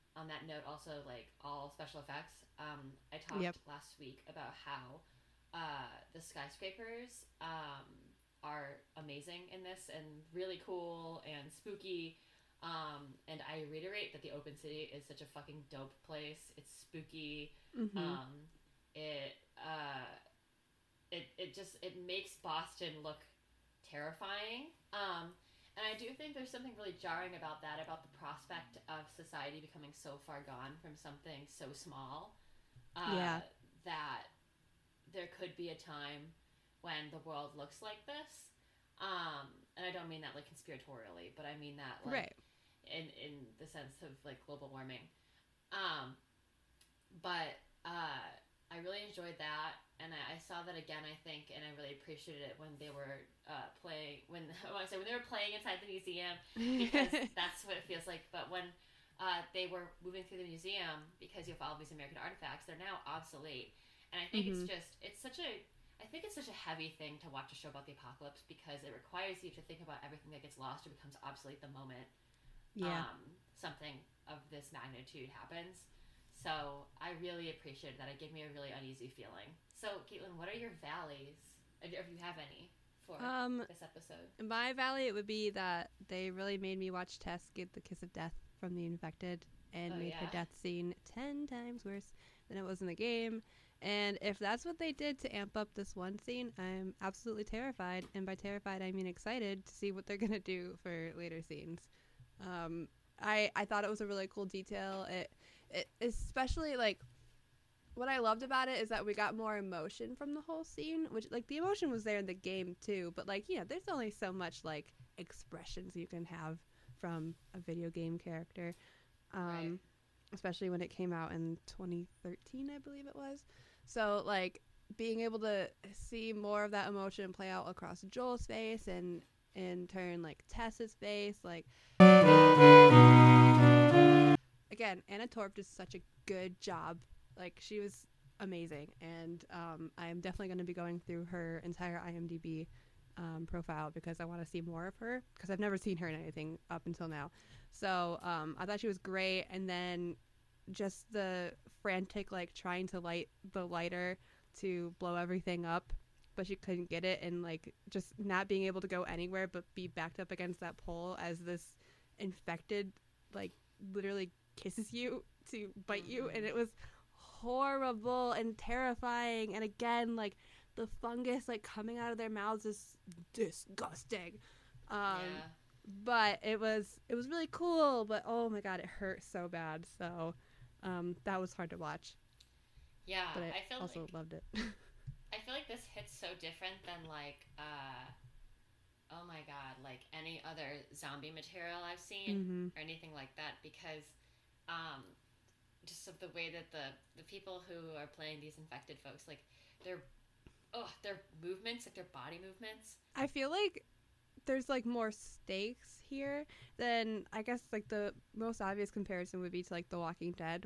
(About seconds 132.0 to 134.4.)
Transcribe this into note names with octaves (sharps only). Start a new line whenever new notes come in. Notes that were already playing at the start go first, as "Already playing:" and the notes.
Already playing: F#3 D5
D#3 B4
D3 B4
B2 D#4
B2 D4
D3 F4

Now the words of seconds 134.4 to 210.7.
again, Anna Torv did such a good job. Like she was amazing, and um, I am definitely going to be going through her entire IMDb um, profile because I want to see more of her because I've never seen her in anything up until now. So um, I thought she was great, and then just the frantic like trying to light the lighter to blow everything up but she couldn't get it. And like just not being able to go anywhere but be backed up against that pole as this infected like literally kisses you to bite you. And it was horrible and terrifying. And again like the fungus like coming out of their mouths is disgusting. Um yeah. but it was it was really cool. But oh my god it hurt so bad. So um that was hard to watch. Yeah. but I, I feel also like loved it. I feel like this hits so different than like uh oh my god, like any other zombie material I've seen hmm or anything like that. Because um just of the way that the the people who are playing these infected folks like their oh their movements like their body movements I feel like there's like more stakes here than I guess like the most obvious comparison would be to like The Walking Dead,